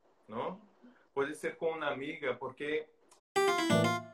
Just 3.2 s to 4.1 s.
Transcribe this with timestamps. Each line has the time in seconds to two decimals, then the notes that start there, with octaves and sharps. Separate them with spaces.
3.36 G4
3.48 F4
3.58 E4
3.70 A2 E3 A#3 D4
3.84 F4